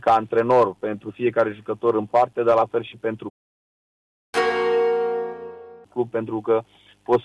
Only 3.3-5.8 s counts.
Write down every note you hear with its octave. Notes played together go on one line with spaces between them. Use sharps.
F2 A#3 F#4 A#4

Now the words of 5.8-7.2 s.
club, pentru că poți